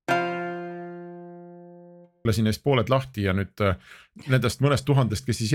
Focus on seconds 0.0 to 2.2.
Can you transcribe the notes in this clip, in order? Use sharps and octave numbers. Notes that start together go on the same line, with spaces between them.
F3 F5